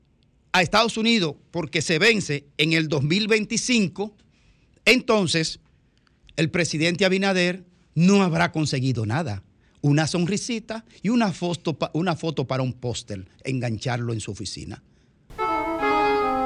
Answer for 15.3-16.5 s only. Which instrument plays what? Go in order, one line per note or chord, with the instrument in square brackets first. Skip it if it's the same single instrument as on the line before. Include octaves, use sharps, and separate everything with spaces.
[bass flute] F#4 [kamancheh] A4
[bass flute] E4
D#4
E4
[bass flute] C#4 [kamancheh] G#4
[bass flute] D#4
C#4
C4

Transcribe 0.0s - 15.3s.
a Estados Unidos porque se vence en el 2025, entonces el presidente Abinader no habrá conseguido nada. Una sonrisita y una foto, para un póster, engancharlo en su oficina.